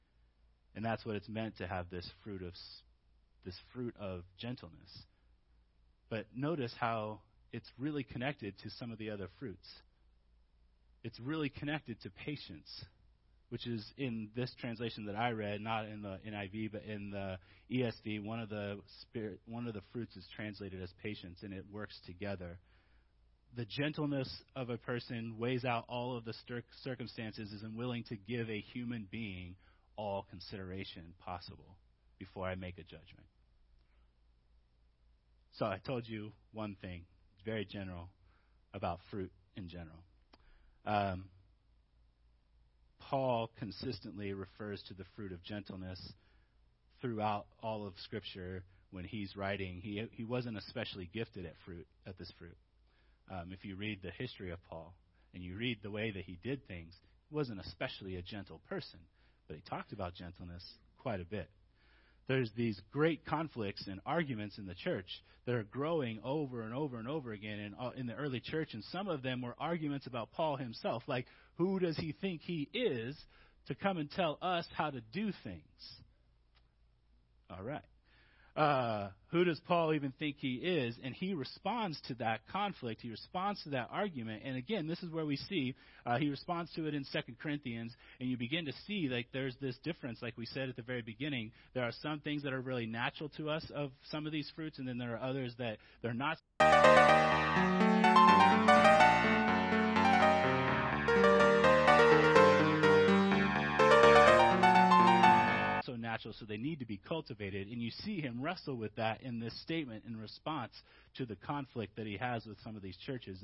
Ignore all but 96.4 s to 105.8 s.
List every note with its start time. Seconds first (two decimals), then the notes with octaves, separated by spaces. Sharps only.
96.60 D#2 D#5 G5
96.72 D5 F#5
96.84 D#2 C5 D#5
96.97 D5 F#5
97.08 D#2 D#5 G5
97.32 D#2
97.56 F#3
97.80 A3
98.04 F#3 F#5 A5
98.16 A5 C6
98.28 G2 A5 C6
98.40 G5 A#5
98.52 A3
98.68 D5 F#5
98.76 A#1
98.84 D#5 G5
99.00 A#1 F#5 A5
99.24 A3
99.48 F#2
99.72 A3
99.96 F#2 A5
100.05 G5
100.13 F#5
100.20 F#2 D#5 G5
100.44 C3
100.68 D2
100.92 D2
101.08 A#4
101.16 G3
101.23 A#4 D5
101.40 D#2 A#4 D5
101.64 D#2 C5 D#5
101.87 D#2 D5 F#5
101.99 A#4
102.11 D#3 A4
102.24 A#4
102.35 G2 A4 C5
102.59 D#3
102.83 G2 A#4
103.08 G3
103.31 D2
103.55 D2
103.79 D2 A4 C5
103.91 A#4 D5
104.03 D2 A#4 D5
104.15 D5 F#5
104.27 A#2 C5 D#5
104.39 G5 A#5
104.51 F#3
104.63 F#5 A5
104.75 F#3 F#5 A5
104.91 A5 C6
104.99 A#2
105.07 G5 A#5
105.23 G1 F#5 A5
105.47 G1